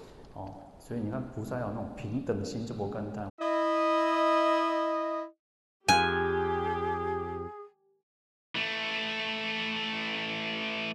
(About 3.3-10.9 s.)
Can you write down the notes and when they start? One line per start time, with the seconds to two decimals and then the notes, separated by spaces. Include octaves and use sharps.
3.41 E4 D#5
5.88 F2 G4 G#4 G#5
8.55 E3 A3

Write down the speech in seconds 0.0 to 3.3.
哦，所以你看菩萨有那种平等心就不干单。